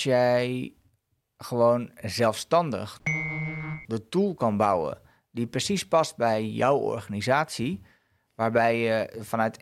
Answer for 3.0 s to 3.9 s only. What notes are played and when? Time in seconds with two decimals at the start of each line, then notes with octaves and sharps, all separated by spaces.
3.06 D#3 C7 C#7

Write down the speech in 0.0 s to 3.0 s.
jij gewoon zelfstandig